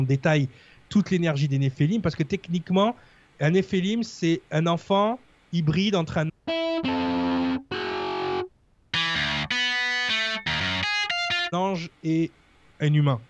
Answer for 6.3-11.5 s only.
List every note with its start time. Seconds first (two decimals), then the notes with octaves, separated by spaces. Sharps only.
6.48 E4
6.84 C4 A4
7.72 F#4 G#4
8.94 E3
9.15 D2
9.51 B3
10.10 A3
10.47 D#2
10.61 F#2
10.84 G#4
11.11 F5
11.31 F4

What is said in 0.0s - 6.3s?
détail toute l'énergie des néphélim parce que techniquement, un néphélim c'est un enfant hybride entre un